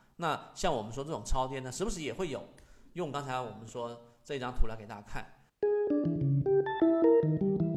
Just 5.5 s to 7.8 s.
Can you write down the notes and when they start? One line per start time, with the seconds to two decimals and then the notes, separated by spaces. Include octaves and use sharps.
5.63 G#4
5.90 D4
6.05 E3
6.21 C#3
6.46 G4
6.66 A5
6.82 E4
7.04 A#4
7.23 D#3
7.41 G3
7.60 E3